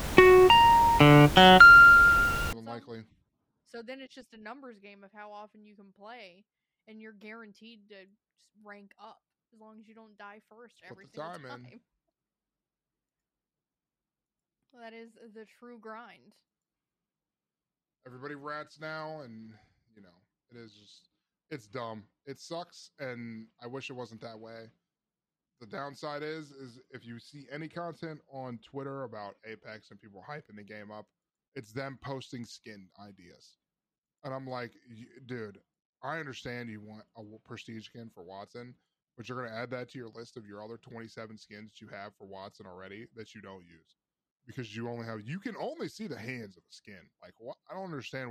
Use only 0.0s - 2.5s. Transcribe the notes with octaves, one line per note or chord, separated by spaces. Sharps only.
F#4
A#5
D3
F#3
F6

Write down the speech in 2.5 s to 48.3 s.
than some. likely. So then it's just a numbers game of how often you can play, and you're guaranteed to just rank up as long as you don't die first Put every single time time. That is the true grind. everybody rats now and you know it is just it's dumb it sucks and i wish it wasn't that way the downside is is if you see any content on twitter about apex and people hyping the game up it's them posting skin ideas and i'm like dude i understand you want a prestige skin for wattson but you're going to add that to your list of your other 27 skins that you have for wattson already that you don't use because you only have you can only see the hands of a skin. Like what? I don't understand